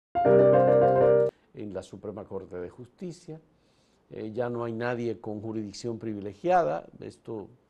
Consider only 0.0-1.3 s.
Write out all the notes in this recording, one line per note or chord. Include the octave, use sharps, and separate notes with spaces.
F5
C3 G3 D4 A#4 D5
A#4 D5
C5 F5
A#4 D5
C5 F5
C5
A#4 D5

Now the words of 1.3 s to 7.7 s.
en la Suprema Corte de Justicia. Ya no hay nadie con jurisdicción privilegiada, esto